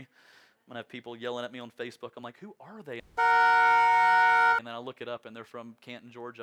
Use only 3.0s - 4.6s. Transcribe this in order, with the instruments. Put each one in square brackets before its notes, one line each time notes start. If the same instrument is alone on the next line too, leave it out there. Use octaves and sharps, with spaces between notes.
[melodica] A#4 F#5